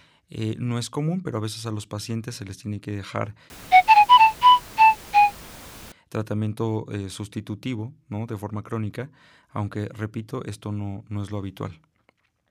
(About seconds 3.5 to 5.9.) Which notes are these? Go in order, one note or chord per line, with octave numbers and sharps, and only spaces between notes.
F#5
A5
G#5
B5
A5
B5
A5
G#5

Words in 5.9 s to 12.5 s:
tratamiento eh, sustitutivo ¿no? de forma crónica, aunque, repito, esto no, no es lo habitual.